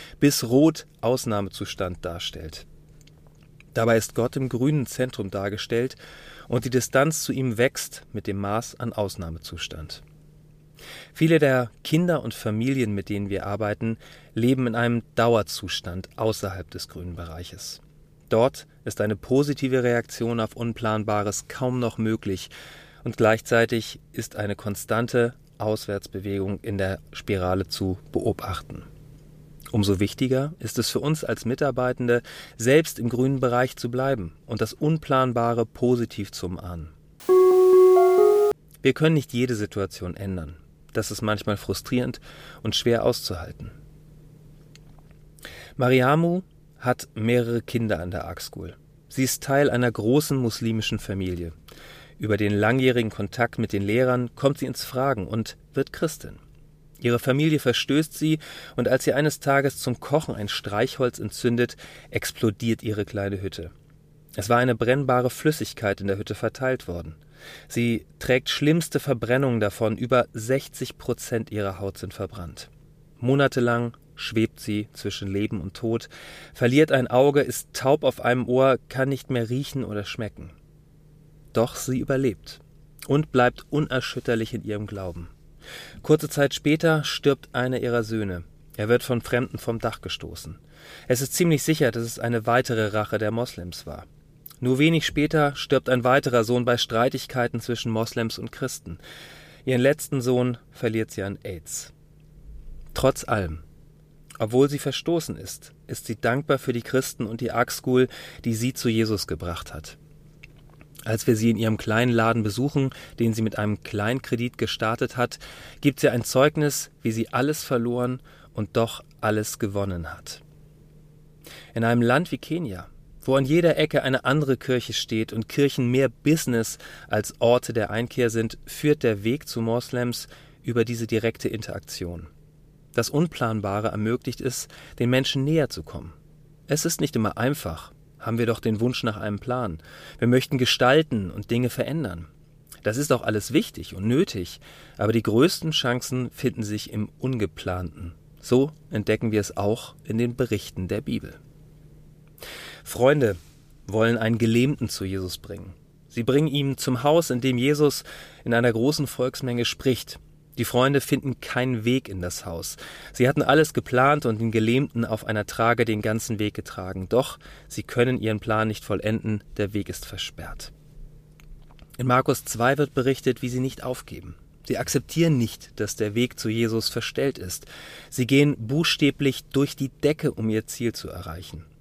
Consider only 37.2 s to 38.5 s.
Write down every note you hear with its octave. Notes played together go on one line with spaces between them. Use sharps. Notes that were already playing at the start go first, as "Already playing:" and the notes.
F#4
F#4
F#4
F5
G#4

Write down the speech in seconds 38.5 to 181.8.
Wir können nicht jede Situation ändern. Das ist manchmal frustrierend und schwer auszuhalten. Mariamu hat mehrere Kinder an der Ark School. Sie ist Teil einer großen muslimischen Familie. Über den langjährigen Kontakt mit den Lehrern kommt sie ins Fragen und wird Christin. Ihre Familie verstößt sie, und als sie eines Tages zum Kochen ein Streichholz entzündet, explodiert ihre kleine Hütte. Es war eine brennbare Flüssigkeit in der Hütte verteilt worden. Sie trägt schlimmste Verbrennungen davon, über 60 Prozent ihrer Haut sind verbrannt. Monatelang schwebt sie zwischen Leben und Tod, verliert ein Auge, ist taub auf einem Ohr, kann nicht mehr riechen oder schmecken. Doch sie überlebt und bleibt unerschütterlich in ihrem Glauben. Kurze Zeit später stirbt einer ihrer Söhne. Er wird von Fremden vom Dach gestoßen. Es ist ziemlich sicher, dass es eine weitere Rache der Moslems war. Nur wenig später stirbt ein weiterer Sohn bei Streitigkeiten zwischen Moslems und Christen. Ihren letzten Sohn verliert sie an AIDS. Trotz allem, obwohl sie verstoßen ist, ist sie dankbar für die Christen und die School, die sie zu Jesus gebracht hat. Als wir sie in ihrem kleinen Laden besuchen, den sie mit einem Kleinkredit gestartet hat, gibt sie ein Zeugnis, wie sie alles verloren und doch alles gewonnen hat. In einem Land wie Kenia, wo an jeder Ecke eine andere Kirche steht und Kirchen mehr Business als Orte der Einkehr sind, führt der Weg zu Moslems über diese direkte Interaktion. Das Unplanbare ermöglicht es, den Menschen näher zu kommen. Es ist nicht immer einfach, haben wir doch den Wunsch nach einem Plan. Wir möchten gestalten und Dinge verändern. Das ist auch alles wichtig und nötig, aber die größten Chancen finden sich im Ungeplanten. So entdecken wir es auch in den Berichten der Bibel. Freunde wollen einen Gelähmten zu Jesus bringen. Sie bringen ihn zum Haus, in dem Jesus in einer großen Volksmenge spricht. Die Freunde finden keinen Weg in das Haus. Sie hatten alles geplant und den Gelähmten auf einer Trage den ganzen Weg getragen. Doch sie können ihren Plan nicht vollenden, der Weg ist versperrt. In Markus 2 wird berichtet, wie sie nicht aufgeben. Sie akzeptieren nicht, dass der Weg zu Jesus verstellt ist. Sie gehen buchstäblich durch die Decke, um ihr Ziel zu erreichen.